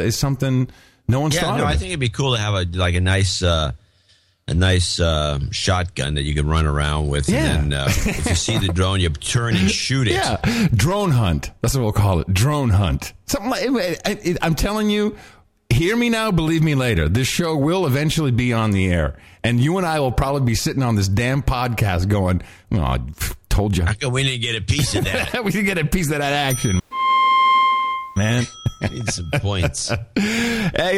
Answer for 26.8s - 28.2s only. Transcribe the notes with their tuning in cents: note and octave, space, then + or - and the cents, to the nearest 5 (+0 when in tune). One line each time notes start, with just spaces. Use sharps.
C6 +15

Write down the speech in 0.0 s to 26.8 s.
is something no one's Yeah, thought no, of. I think it'd be cool to have a like a nice uh, a nice uh, shotgun that you can run around with. Yeah. And then uh, if you see the drone, you turn and shoot it. Yeah, drone hunt. That's what we'll call it. Drone hunt. Something like I'm telling you. Hear me now, believe me later. This show will eventually be on the air, and you and I will probably be sitting on this damn podcast going, "Oh, told you." How come we didn't get a piece of that? we can get a piece of that action,